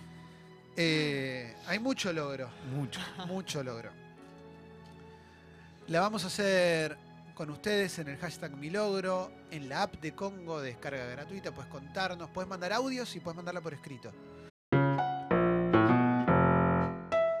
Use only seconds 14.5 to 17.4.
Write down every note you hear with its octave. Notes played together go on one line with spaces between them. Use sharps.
C#3
F#5
A#1
A2
B2
F1
E5